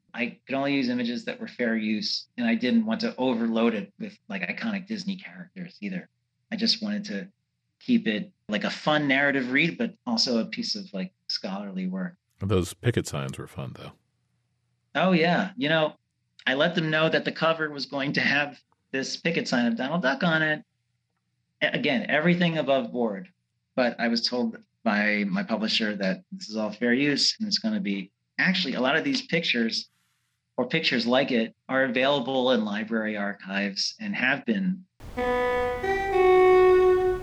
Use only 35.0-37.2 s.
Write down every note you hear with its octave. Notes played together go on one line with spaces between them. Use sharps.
B3
G4
F#4